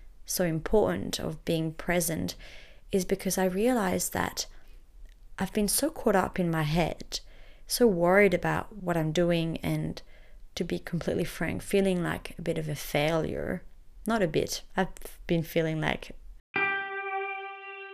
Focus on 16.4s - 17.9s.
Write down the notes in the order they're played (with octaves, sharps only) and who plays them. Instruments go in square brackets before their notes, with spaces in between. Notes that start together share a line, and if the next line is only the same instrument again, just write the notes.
[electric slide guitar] G4